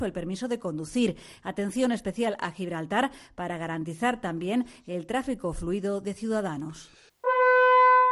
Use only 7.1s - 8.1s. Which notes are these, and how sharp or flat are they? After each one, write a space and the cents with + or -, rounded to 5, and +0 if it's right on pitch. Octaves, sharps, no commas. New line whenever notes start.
B4 +40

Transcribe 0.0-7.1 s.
o el permiso de conducir. Atención especial a Gibraltar para garantizar también el tráfico fluido de ciudadanos.